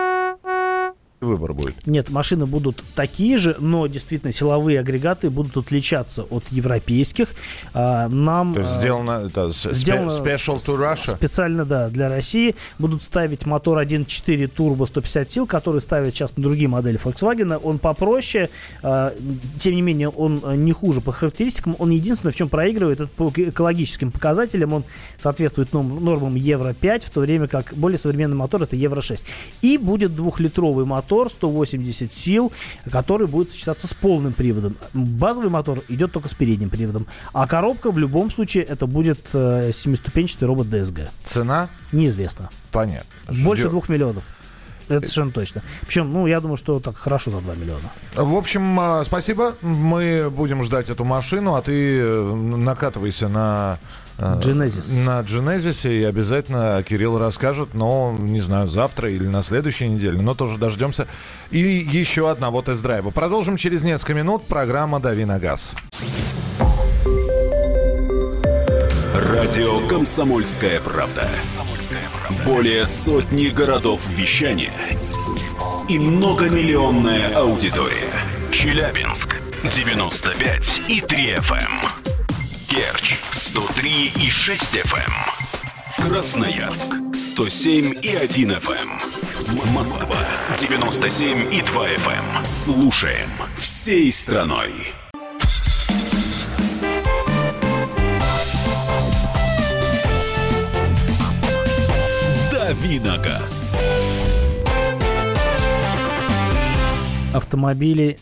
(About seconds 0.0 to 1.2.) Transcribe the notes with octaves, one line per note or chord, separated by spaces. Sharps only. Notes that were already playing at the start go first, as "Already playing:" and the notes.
Already playing: F#4
F#4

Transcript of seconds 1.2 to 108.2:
выбор будет? Нет, машины будут такие же, но действительно силовые агрегаты будут отличаться от европейских. А, нам, То есть а, сделано, это, сделано special to Russia? Специально, да, для России. Будут ставить мотор 1.4 турбо 150 сил, который ставят сейчас на другие модели Volkswagen. Он попроще, а, тем не менее, он не хуже по характеристикам. Он единственное, в чем проигрывает, это по экологическим показателям. Он соответствует нормам Евро 5, в то время как более современный мотор это Евро 6. И будет двухлитровый мотор 180 сил, который будет сочетаться с полным приводом. Базовый мотор идет только с передним приводом. А коробка в любом случае это будет э, семиступенчатый робот DSG. Цена? Неизвестно. Понятно. Больше двух миллионов. Это совершенно точно. Причем, ну, я думаю, что так хорошо за 2 миллиона. В общем, а, спасибо. Мы будем ждать эту машину, а ты э, накатывайся на Genesis. На Genesis и обязательно Кирилл расскажет, но, не знаю, завтра или на следующей неделе, но тоже дождемся. И еще одного тест-драйва. Продолжим через несколько минут. Программа «Дави на газ». Радио «Комсомольская правда». Более сотни городов вещания и многомиллионная аудитория. Челябинск 95 и 3 FM. Керчь 103 и 6 FM. Эм. Красноярск 107 и 1 FM. Эм. Москва 97 и 2 FM. Эм. Слушаем всей страной. Давиногаз. Автомобили,